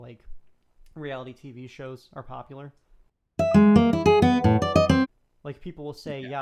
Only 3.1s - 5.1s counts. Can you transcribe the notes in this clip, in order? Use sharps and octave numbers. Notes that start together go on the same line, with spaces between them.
E5
G#3
A#3
E4
G#4
B3
A2
D5
D#5
C4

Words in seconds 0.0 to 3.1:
like reality TV shows are popular.